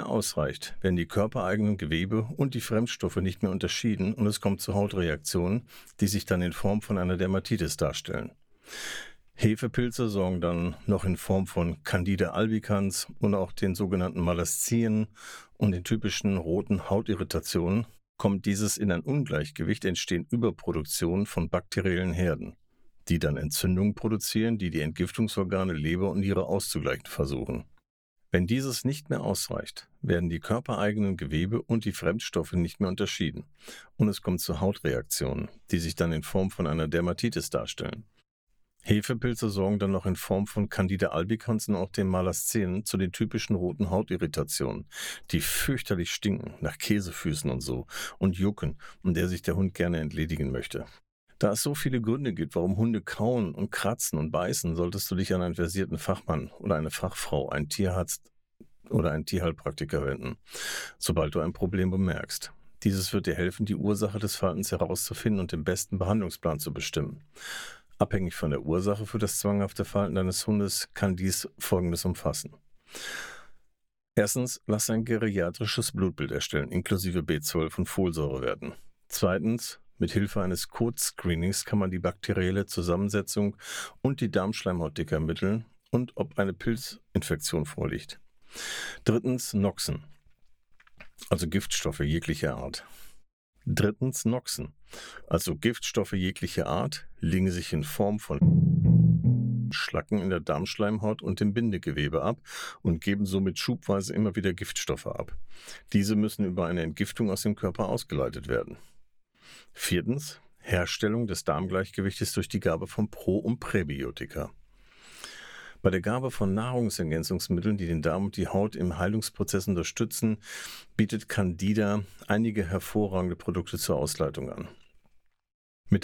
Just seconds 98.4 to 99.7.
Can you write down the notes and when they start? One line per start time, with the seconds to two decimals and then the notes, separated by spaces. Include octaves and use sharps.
98.41 G2 C#3 E3 F#3
98.84 C#2 A#2 E3 F#3
99.24 B2 G#3